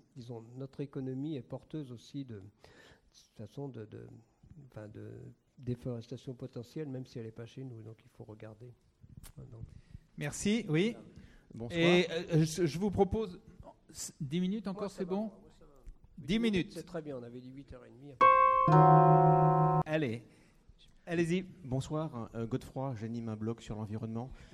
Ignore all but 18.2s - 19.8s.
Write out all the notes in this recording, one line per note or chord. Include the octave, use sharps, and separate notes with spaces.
C5 C#6
D#3 F#3 F4